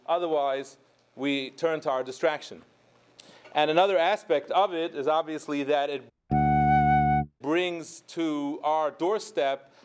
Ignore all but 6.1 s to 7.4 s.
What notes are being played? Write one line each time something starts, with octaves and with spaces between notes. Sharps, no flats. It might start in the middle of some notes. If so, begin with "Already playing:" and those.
D2 F#5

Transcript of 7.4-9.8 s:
brings to our doorstep